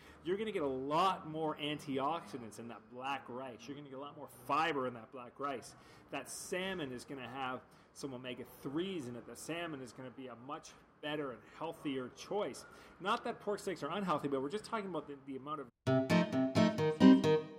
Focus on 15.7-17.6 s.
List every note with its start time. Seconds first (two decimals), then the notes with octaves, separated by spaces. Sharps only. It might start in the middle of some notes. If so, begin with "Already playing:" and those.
15.87 C3
16.10 F3 A3 D#4
16.32 C3
16.55 F3 A3 D#4
16.78 D#3
17.00 G3 C4 D#4
17.24 D#3